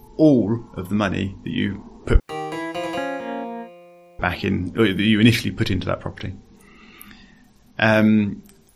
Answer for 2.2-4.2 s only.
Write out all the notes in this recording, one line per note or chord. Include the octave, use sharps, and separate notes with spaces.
D#3 G4
E3 E4
F3 E4
E3
F3 C#4
A#3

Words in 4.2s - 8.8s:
back in, or that you initially put into that property. Um,